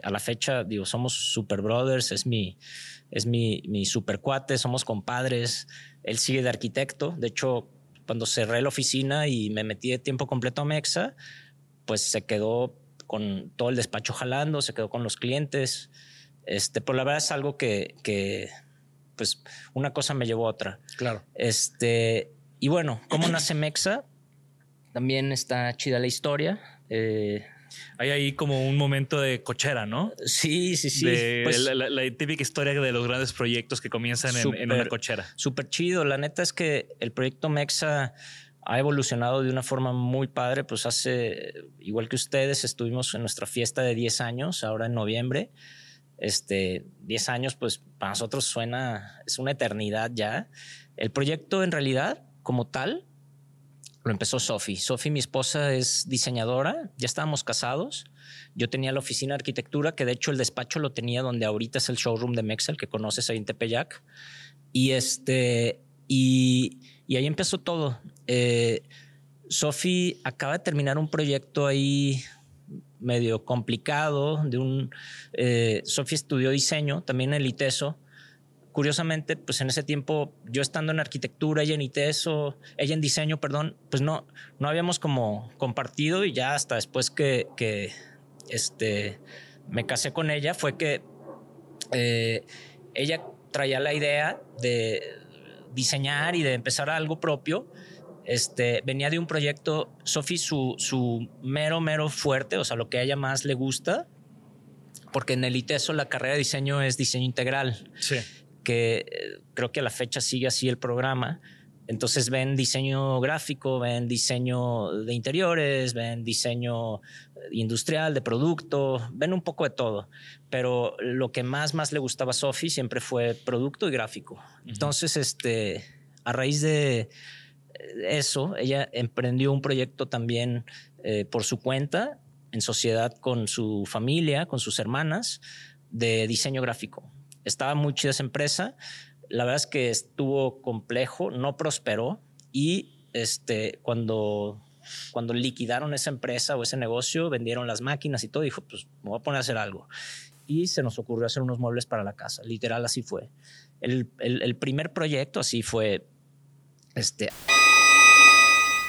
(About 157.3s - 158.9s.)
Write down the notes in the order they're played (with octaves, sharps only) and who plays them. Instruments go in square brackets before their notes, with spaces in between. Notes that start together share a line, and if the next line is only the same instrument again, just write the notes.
[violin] D#6 B6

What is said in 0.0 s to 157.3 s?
a la fecha, digo, somos super brothers, es mi, es mi, mi super cuate, somos compadres, él sigue de arquitecto, de hecho, cuando cerré la oficina y me metí de tiempo completo a Mexa, pues se quedó con todo el despacho jalando, se quedó con los clientes. Este, pero la verdad es algo que, que pues una cosa me llevó a otra. Claro. Este, y bueno, ¿cómo nace Mexa? También está chida la historia. Eh, hay ahí como un momento de cochera, ¿no? Sí, sí, sí. Pues la, típica historia de los grandes proyectos que comienzan en, en, una cochera. Súper chido. La neta es que el proyecto Mexa ha evolucionado de una forma muy padre. Pues hace, igual que ustedes, estuvimos en nuestra fiesta de 10 años, ahora en noviembre. Este, 10 años, pues para nosotros suena, es una eternidad ya. El proyecto en realidad, como tal, lo empezó Sofi. Sofi, mi esposa, es diseñadora, ya estábamos casados. Yo tenía la oficina de arquitectura, que de hecho el despacho lo tenía donde ahorita es el showroom de Mexel, que conoces ahí en Tepeyac. Y este, y, ahí empezó todo. Eh, Sofi acaba de terminar un proyecto ahí medio complicado de un eh, Sofi estudió diseño también en el ITESO curiosamente pues en ese tiempo yo estando en arquitectura ella en ITESO ella en diseño perdón pues no no habíamos como compartido y ya hasta después que, que este me casé con ella fue que eh, ella traía la idea de diseñar y de empezar algo propio, este, venía de un proyecto, Sofi, su, su mero, mero fuerte, o sea, lo que a ella más le gusta, porque en el ITESO la carrera de diseño es diseño integral, sí. Que eh, creo que a la fecha sigue así el programa. Entonces ven diseño gráfico, ven diseño de interiores, ven diseño eh, industrial, de producto, ven un poco de todo. Pero lo que más, más le gustaba a Sophie siempre fue producto y gráfico. Entonces, este, a raíz de eso, ella emprendió un proyecto también eh, por su cuenta, en sociedad con su familia, con sus hermanas, de diseño gráfico. Estaba muy chida esa empresa la verdad es que estuvo complejo, no prosperó y este, cuando, cuando liquidaron esa empresa o ese negocio, vendieron las máquinas y todo, dijo, pues me voy a poner a hacer algo. Y se nos ocurrió hacer unos muebles para la casa, literal así fue. El, el, primer proyecto así fue, este,